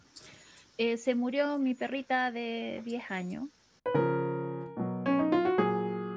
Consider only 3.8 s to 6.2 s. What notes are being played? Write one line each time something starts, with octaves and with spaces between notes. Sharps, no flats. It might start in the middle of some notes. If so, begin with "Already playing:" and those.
B4
C#3 F3 A#4
B2 F#3
C#4
D#4
F4
F#4
A#2 F#3 G#4